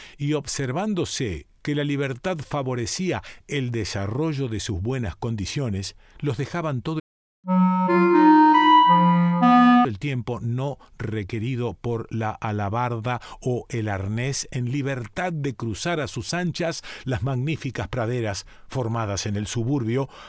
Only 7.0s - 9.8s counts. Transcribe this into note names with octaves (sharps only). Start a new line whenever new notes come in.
F#3
F4
D#4
B5
F3
B3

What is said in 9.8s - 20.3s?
el tiempo no requerido por la alabarda o el arnés en libertad de cruzar a sus anchas las magníficas praderas formadas en el suburbio